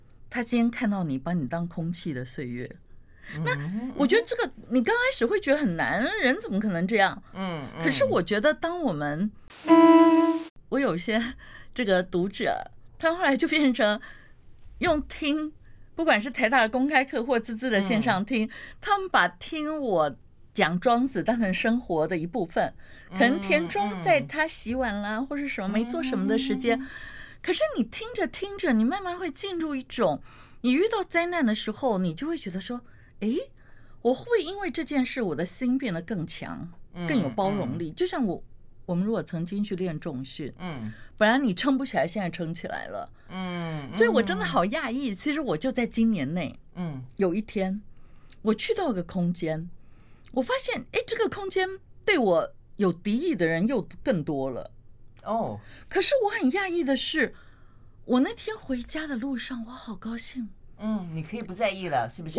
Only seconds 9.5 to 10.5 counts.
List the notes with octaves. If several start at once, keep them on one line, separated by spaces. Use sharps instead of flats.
D#4 E4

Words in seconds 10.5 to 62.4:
我有些这个读者，他后来就变成用听，不管是台大的公开课或滋滋的线上听，他们把听我讲庄子当成生活的一部分，可能田中在他洗碗啦或是什么没做什么的时间，可是你听着听着，你慢慢会进入一种。你遇到灾难的时候，你就会觉得说：“诶，我会不会因为这件事，我的心变得更强，更有包容力？”就像我，我们如果曾经去练重训，嗯，本来你撑不起来，现在撑起来了，嗯，所以我真的好讶异。其实我就在今年内，嗯，有一天我去到一个空间，我发现，哎，这个空间对我有敌意的人又更多了。哦，可是我很讶异的是。我那天回家的路上，我好高兴。嗯，你可以不在意了，是不是？